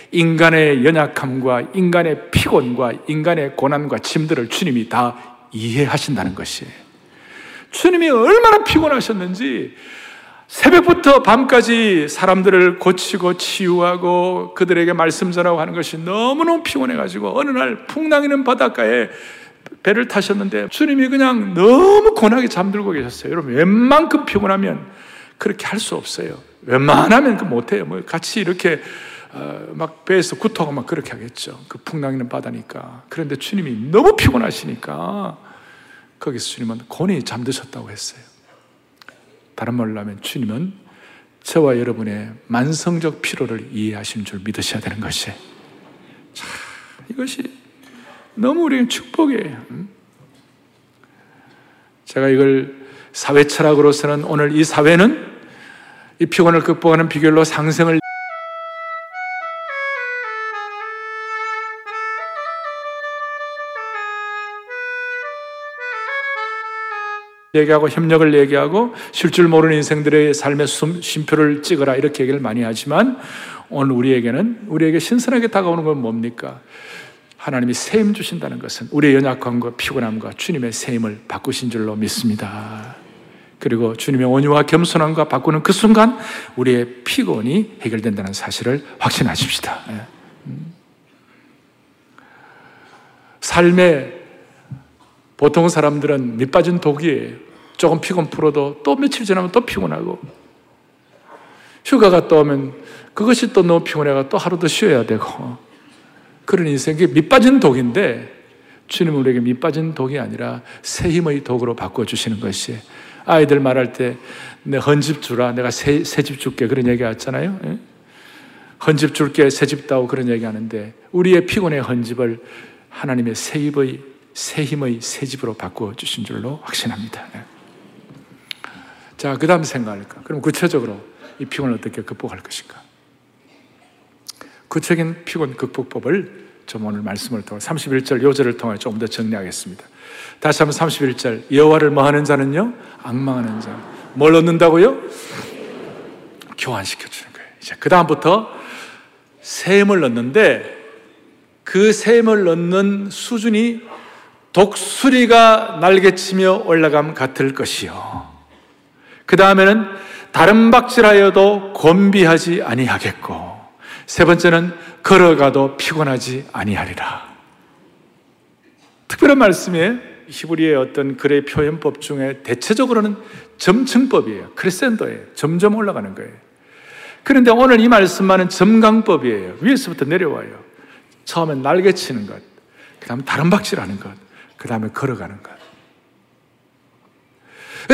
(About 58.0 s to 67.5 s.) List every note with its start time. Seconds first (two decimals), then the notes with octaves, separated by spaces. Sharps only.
58.02 F#5
58.30 E5
59.13 F#5
59.41 E5
59.69 C#5
59.96 B4
60.24 A4
60.53 G#4
60.69 G#4
60.80 A4
61.87 G#4
61.91 A4
62.19 E5
62.37 D5
62.46 E5
62.65 D5
62.84 D5
63.02 D5
63.20 D5
63.39 D5
63.58 D5
63.77 A4
63.94 G#4
64.69 B4
65.24 D5
65.79 B4
65.93 A4
66.08 C#5
66.22 C#5
66.36 A4
66.63 A4
66.91 G#4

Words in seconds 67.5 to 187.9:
얘기하고 협력을 얘기하고 쉴줄 모르는 인생들의 삶의 쉼표를 찍어라 이렇게 얘기를 많이 하지만 오늘 우리에게는 우리에게 신선하게 다가오는 건 뭡니까? 하나님이 세임 주신다는 것은 우리의 연약함과 피곤함과 주님의 세임을 바꾸신 줄로 믿습니다. 그리고 주님의 온유와 겸손함과 바꾸는 그 순간 우리의 피곤이 해결된다는 사실을 확신하십시다. 예. 음. 삶에 보통 사람들은 밑빠진 독이에요. 조금 피곤 풀어도 또 며칠 지나면 또 피곤하고 휴가가 또 오면 그것이 또 너무 피곤해가 또 하루 더 쉬어야 되고 그런 인생이 밑빠진 독인데 주님은 우리에게 밑빠진 독이 아니라 새 힘의 독으로 바꿔주시는 것이 아이들 말할 때, 내 헌집 주라. 내가 새, 집 줄게. 그런 얘기 하잖아요. 예? 헌집 줄게. 새집 다오. 그런 얘기 하는데, 우리의 피곤의 헌집을 하나님의 새 입의, 새 힘의 새 집으로 바꿔주신 줄로 확신합니다. 예. 자, 그 다음 생각할까? 그럼 구체적으로 이 피곤을 어떻게 극복할 것인가? 구체적인 피곤 극복법을 좀 오늘 말씀을 통해 31절 요절을 통해 조금 더 정리하겠습니다. 다시 한번 31절. 여호와를 뭐 하는 자는요? 악망하는 자. 뭘 얻는다고요? 교환시켜 주는 거예요. 이제 그 다음부터 셈을 넣는데 그 셈을 넣는 수준이 독수리가 날개치며 올라감 같을 것이요. 그 다음에는 다른 박질하여도 곤비하지 아니하겠고 세 번째는 걸어가도 피곤하지 아니하리라. 특별한 말씀이에요. 히브리의 어떤 글의 표현법 중에 대체적으로는 점층법이에요. 크레센도예요. 점점 올라가는 거예요. 그런데 오늘 이 말씀만은 점강법이에요. 위에서부터 내려와요. 처음엔 날개 치는 것, 그 다음에 다른 박질하는 것, 그 다음에 걸어가는 것. 그